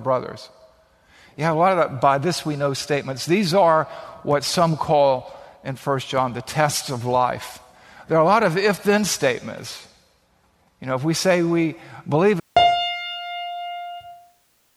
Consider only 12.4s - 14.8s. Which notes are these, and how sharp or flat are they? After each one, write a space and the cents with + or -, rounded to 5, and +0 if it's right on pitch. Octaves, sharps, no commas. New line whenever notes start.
F5 +5